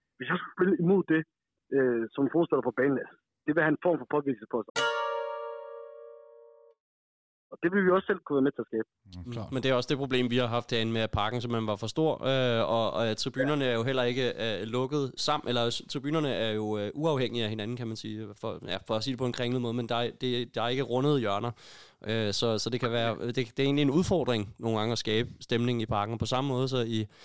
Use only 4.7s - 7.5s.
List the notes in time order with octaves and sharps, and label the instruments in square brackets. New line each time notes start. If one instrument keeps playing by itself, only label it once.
[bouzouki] A#4 C#5 D5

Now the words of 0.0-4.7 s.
hvis jeg skulle spille imod det, øh, som forspiller på banen, altså, det vil have en form for påvirkning på os,